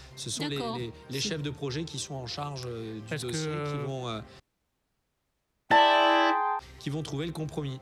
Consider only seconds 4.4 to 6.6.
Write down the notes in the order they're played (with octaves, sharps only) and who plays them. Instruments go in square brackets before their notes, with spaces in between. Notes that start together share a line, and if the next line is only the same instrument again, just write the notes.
[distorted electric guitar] E4 [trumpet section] G#4 G5 C6 [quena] D5 [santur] A5